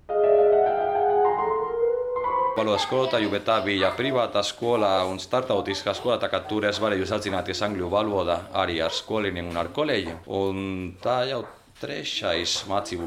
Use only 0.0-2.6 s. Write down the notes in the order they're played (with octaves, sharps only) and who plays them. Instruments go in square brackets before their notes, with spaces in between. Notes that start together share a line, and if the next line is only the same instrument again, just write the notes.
[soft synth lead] G#4 [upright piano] D#5 F5
[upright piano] D5 E5
D#5 F5
E5 F#5
F5 G5
F5 G5
F#5 G#5
F#5 G#5
A#5 C6
[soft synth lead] A4 [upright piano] A#5 C6
[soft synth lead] A#4
B4
B4
[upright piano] C6
[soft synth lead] C5 [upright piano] B5 C#6
[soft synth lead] C5